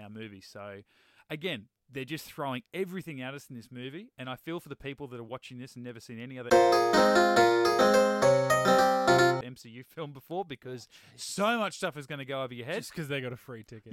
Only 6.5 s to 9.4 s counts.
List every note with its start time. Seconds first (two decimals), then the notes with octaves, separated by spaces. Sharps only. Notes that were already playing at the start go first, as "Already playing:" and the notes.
6.51 A#2 C5
6.72 G#4
6.93 G#3 C4 D#4
7.16 F4
7.36 A#2 F4
7.65 G#4
7.79 G#3 C4
7.94 C5
8.22 C3 C#5
8.50 D#5
8.65 G3 C4
8.79 G4
9.08 C3 F4
9.19 F4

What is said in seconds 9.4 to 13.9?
MCU film before because so much stuff is going to go over your head. Just because they got a free ticket.